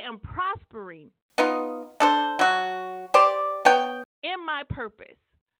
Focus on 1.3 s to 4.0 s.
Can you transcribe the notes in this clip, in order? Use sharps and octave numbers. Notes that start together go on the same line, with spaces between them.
B3 D#4 F4
D4 A4 C5
F#3 F#4
G4 C5 D5
B3 C#5 G5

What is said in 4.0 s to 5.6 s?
in my purpose.